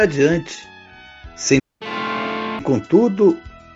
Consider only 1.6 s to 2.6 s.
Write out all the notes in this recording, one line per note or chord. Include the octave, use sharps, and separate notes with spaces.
A3 F4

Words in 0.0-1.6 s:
adiante, sem